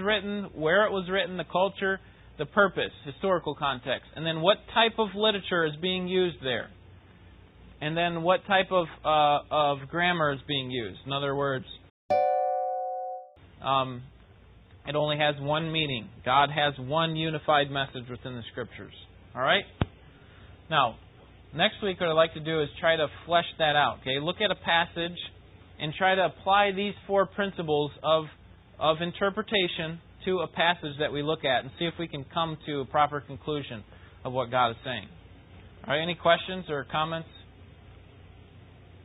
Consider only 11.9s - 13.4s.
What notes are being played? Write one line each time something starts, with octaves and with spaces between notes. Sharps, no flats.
C5 D5 F#5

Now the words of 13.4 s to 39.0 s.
um, it only has one meaning. God has one unified message within the Scriptures. All right. Now, next week, what I'd like to do is try to flesh that out. Okay, look at a passage and try to apply these four principles of of interpretation to a passage that we look at, and see if we can come to a proper conclusion of what God is saying. All right, any questions or comments?